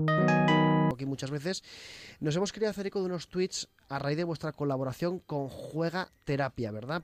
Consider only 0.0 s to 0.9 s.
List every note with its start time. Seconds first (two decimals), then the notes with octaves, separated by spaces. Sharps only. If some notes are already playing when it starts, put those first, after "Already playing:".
Already playing: D#3
0.08 D#5
0.18 F#3 B3
0.28 G#5
0.48 D#3 B5